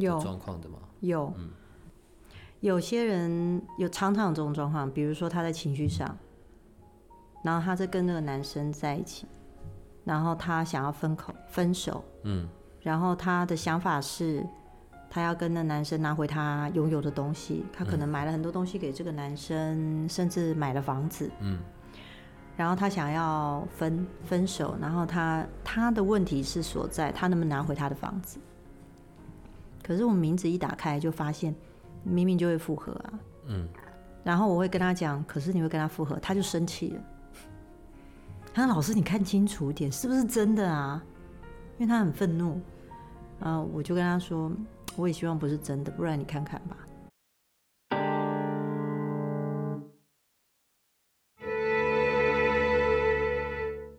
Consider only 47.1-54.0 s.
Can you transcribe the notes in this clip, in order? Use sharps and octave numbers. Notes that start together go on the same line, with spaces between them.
D3 G#3 D4 G4 A#4
D2 A4 B4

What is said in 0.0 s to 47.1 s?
状况的吗？有，嗯，有些人有常常有这种状况，比如说他在情绪上，然后他在跟那个男生在一起，然后他想要分口分手，嗯，然后他的想法是。他要跟那男生拿回他拥有的东西，他可能买了很多东西给这个男生，甚至买了房子。嗯。然后他想要分分手，然后他他的问题是所在，他能不能拿回他的房子？可是我们名字一打开就发现，明明就会复合啊。嗯。然后我会跟他讲，可是你会跟他复合，他就生气了。他说：“老师，你看清楚一点，是不是真的啊？”因为他很愤怒。啊，我就跟他说：“我也希望不是真的，不然你看看吧。”